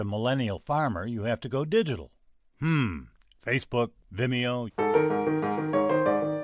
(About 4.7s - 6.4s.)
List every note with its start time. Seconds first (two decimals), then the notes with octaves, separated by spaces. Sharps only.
4.78 G#2 A4
4.94 D#3 A#4
5.10 G#2
5.27 D#3
5.42 G#2
5.58 D#3
5.73 G#2 C#5
5.89 D#3 C5
6.05 G#2 D5
6.22 D#3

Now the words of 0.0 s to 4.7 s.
millennial farmer, you have to go digital. Hmm. Facebook, Vimeo,